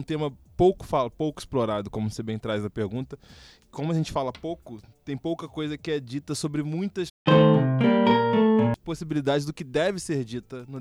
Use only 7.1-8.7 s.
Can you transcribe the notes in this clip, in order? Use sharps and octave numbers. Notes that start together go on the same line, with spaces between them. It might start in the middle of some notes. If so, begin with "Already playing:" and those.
D#3 A3 C5
C3
G3 A#3
A#2 A#4
A3
A#2